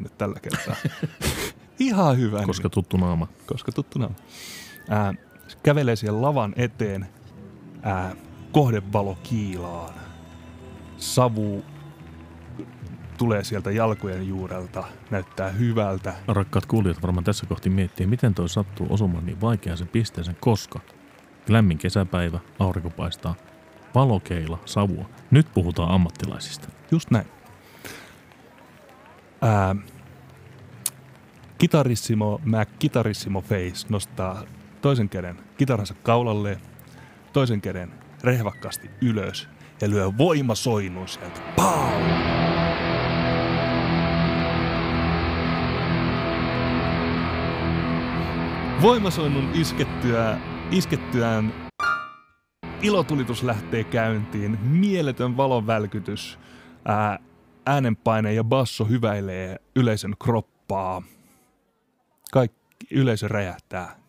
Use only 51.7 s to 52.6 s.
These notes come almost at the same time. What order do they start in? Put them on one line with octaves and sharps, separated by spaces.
D6 F6 D#6